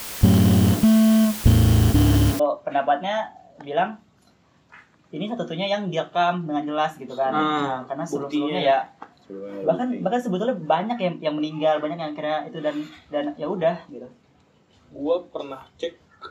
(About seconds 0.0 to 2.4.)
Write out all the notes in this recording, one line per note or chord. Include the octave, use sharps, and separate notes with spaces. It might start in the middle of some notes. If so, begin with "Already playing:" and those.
F#2 A2 F#3
A3
A1 E2 A2
C#2 G#2 D4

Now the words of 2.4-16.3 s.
pendapatnya bilang ini satu-satunya yang direkam dengan jelas gitu kan Ah, Nah, karena sebelum-sebelumnya ya bahkan bukti. bahkan sebetulnya banyak yang yang meninggal banyak yang kira itu dan dan ya udah gitu Gua pernah cek